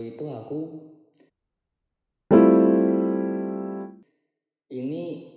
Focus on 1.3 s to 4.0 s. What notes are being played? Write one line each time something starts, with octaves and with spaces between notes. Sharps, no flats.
G3 A3 C4 E4 F4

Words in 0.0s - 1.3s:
itu aku